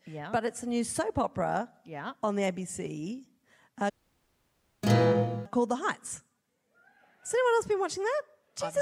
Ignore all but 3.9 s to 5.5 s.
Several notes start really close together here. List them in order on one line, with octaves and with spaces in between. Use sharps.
G#3 A#2 E3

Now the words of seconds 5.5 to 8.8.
called The Heights. Has anyone else been watching that? Jeez,